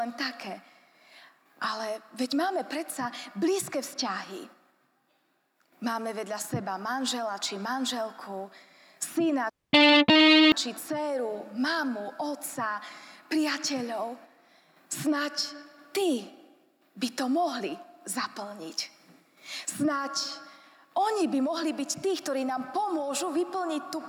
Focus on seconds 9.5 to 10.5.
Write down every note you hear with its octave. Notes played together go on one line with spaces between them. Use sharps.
D4
D#4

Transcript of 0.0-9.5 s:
len také. Ale veď máme predsa blízke vzťahy. Máme vedľa seba manžela či manželku, syna